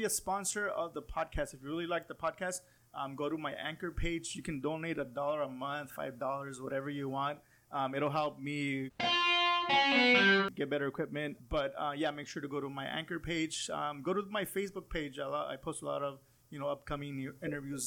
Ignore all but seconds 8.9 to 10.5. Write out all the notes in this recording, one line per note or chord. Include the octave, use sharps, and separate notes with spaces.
F4
C#4
B3
G3